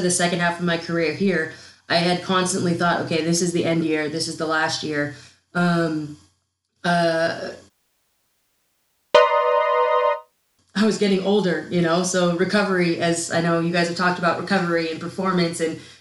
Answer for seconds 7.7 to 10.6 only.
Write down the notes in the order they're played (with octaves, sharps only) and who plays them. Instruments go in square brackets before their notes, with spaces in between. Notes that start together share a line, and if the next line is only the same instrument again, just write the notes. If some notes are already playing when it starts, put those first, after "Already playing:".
[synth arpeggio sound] B4 D5 D#5 A#5 C6 D#6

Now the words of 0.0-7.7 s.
the second half of my career here, I had constantly thought, okay, this is the end year, this is the last year. Um, uh,